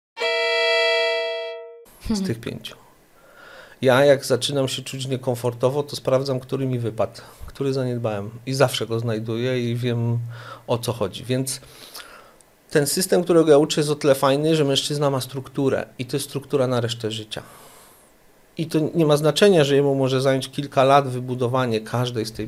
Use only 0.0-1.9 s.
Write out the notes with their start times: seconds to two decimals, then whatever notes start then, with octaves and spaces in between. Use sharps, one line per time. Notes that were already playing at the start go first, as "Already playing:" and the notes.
0.17 A#4 E5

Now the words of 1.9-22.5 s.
z tych pięciu. Ja jak zaczynam się czuć niekomfortowo, to sprawdzam, który mi wypadł, który zaniedbałem i zawsze go znajduję i wiem o co chodzi. Więc ten system, którego ja uczę jest o tyle fajny, że mężczyzna ma strukturę i to jest struktura na resztę życia. I to nie ma znaczenia, że jemu może zająć kilka lat wybudowanie każdej z tej